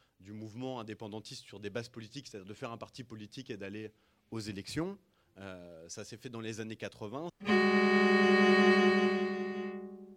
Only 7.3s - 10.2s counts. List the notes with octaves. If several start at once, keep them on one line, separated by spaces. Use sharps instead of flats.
G3 G#3 F#4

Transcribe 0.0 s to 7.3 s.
du mouvement indépendantiste sur des bases politiques, c'est-à-dire de faire un parti politique et d'aller aux élections, euh, ça s'est fait dans les années 80.